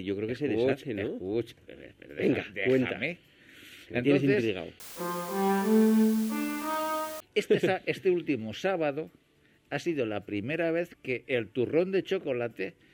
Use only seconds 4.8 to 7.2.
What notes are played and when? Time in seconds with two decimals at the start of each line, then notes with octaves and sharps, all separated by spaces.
4.97 F3
5.31 G3
5.64 A3
6.31 D4
6.64 D#4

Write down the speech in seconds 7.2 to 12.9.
este, este último sábado ha sido la primera vez que el turrón de chocolate,